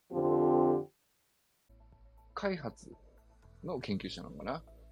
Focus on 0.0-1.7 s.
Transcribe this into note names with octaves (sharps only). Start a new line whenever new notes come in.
F2 D3 F3 C4 G4